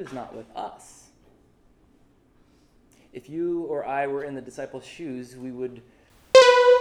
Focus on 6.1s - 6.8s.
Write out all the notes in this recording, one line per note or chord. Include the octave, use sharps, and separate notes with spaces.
C5
B4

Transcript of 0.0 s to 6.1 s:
was not with us. If you or I were in the disciples' shoes, we would